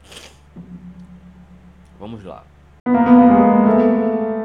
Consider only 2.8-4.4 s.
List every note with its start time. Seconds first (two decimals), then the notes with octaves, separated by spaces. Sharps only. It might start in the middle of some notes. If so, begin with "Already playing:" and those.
2.86 B3
2.94 A#3
3.06 B3
3.18 A#3
3.30 G#3
3.66 A3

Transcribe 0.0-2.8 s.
Vamos lá.